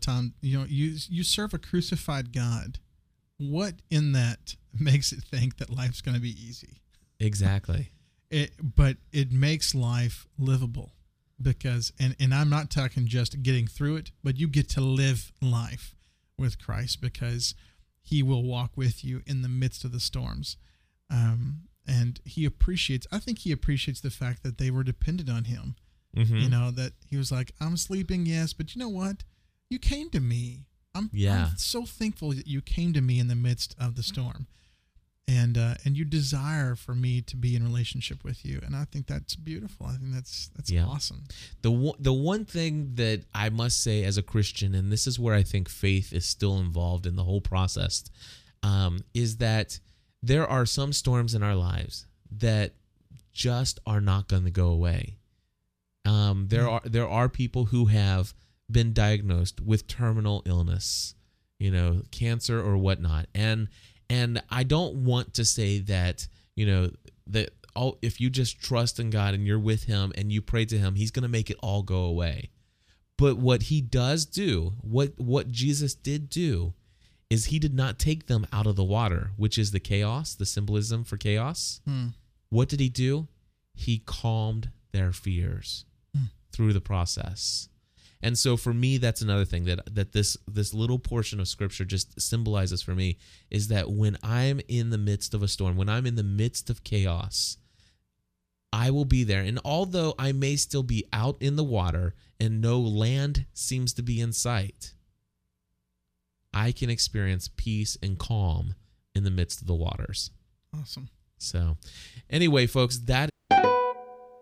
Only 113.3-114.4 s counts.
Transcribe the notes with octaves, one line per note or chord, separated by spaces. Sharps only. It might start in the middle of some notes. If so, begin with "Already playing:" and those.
G5
F#4
B4